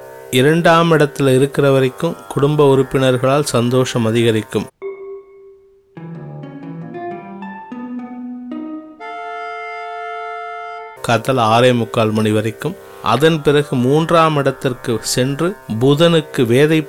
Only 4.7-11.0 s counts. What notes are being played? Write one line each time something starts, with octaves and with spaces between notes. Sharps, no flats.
G4
E3
D2
C#4
E3
A#2
F4
G3
A5
B3
B3
D#4
A4 F5